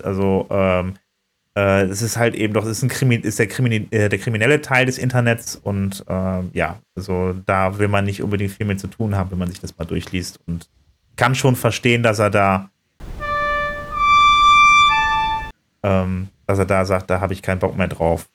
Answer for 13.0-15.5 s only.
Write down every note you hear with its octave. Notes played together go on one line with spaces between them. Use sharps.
D5
D6
A5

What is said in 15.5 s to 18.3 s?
ähm, dass er da sagt, da habe ich keinen Bock mehr drauf.